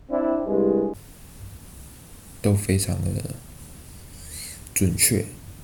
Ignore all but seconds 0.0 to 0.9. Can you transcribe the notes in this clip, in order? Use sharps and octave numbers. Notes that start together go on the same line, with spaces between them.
C4 D4 E4
C2 G2 G#3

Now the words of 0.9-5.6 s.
都非常的准确、